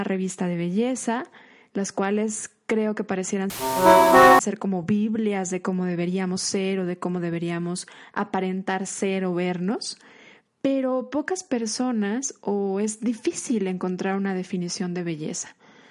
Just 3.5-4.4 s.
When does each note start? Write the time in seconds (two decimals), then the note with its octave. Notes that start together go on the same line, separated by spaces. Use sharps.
3.59 C3
3.76 F#3
3.85 E4
3.95 C3
4.13 C4 F#4